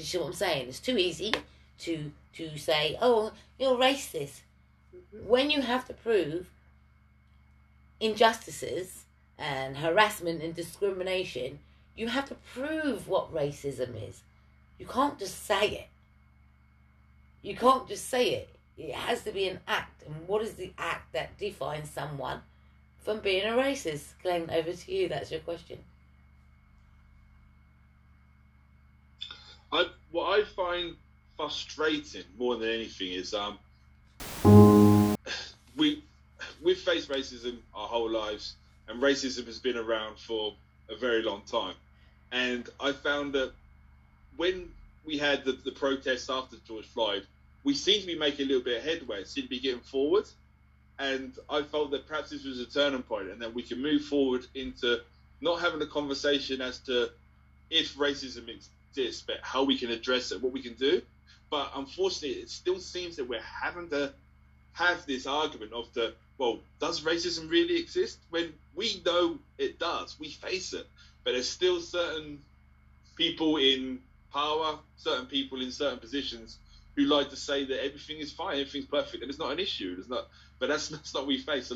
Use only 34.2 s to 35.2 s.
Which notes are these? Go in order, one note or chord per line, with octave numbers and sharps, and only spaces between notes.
G#2 G#3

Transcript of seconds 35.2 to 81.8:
we we've faced racism our whole lives and racism has been around for a very long time. And I found that when we had the, the protests after George Floyd, we seemed to be making a little bit of headway, seemed to be getting forward. And I felt that perhaps this was a turning point and that we can move forward into not having a conversation as to if racism exists, but how we can address it, what we can do. But unfortunately, it still seems that we're having to have this argument of the, well, does racism really exist? When we know it does, we face it. But there's still certain people in power, certain people in certain positions who like to say that everything is fine, everything's perfect, and it's not an issue. It's not, but that's that's not what we face. So